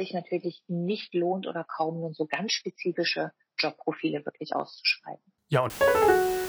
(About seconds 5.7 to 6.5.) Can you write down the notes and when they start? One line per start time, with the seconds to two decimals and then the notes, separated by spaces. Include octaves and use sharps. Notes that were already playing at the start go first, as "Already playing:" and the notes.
5.81 C#5
5.87 B4
5.95 A4
6.02 G#4
6.08 F#4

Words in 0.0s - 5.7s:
sich natürlich nicht lohnt oder kaum nur so ganz spezifische Jobprofile wirklich auszuschreiben. Ja, und